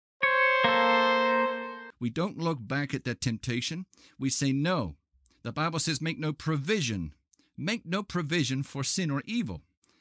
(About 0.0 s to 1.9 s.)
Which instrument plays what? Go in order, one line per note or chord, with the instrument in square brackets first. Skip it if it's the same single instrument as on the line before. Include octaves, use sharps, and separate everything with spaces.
[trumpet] C5 [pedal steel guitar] C#5
[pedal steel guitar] A#3 A4